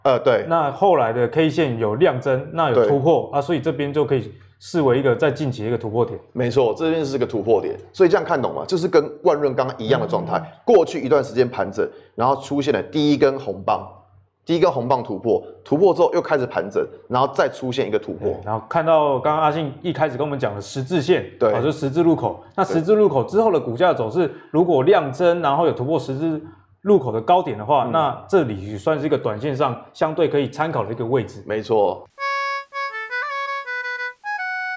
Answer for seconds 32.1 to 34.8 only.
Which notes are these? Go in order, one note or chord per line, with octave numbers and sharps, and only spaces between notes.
C#5
C#5
A4
B4
D5
C#5
C#5
B4
B4
B4
G#5
F#5